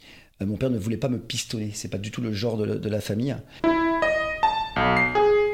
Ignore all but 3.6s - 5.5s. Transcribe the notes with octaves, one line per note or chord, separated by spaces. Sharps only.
E4
D#5
A5
B1
C7
G#4